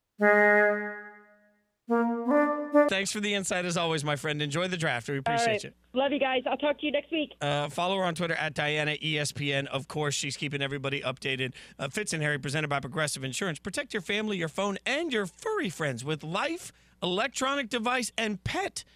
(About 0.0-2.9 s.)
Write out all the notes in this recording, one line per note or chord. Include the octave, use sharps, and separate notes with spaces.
G#3
A#3
B3
D4
D4